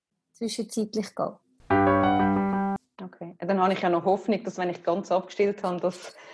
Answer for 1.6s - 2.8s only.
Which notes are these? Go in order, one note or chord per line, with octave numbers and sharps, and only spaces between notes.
G2 G4
G3 C#5
G2 F#5
G3 G5
G3
G3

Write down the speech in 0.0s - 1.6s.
zwischenzeitlich gehen.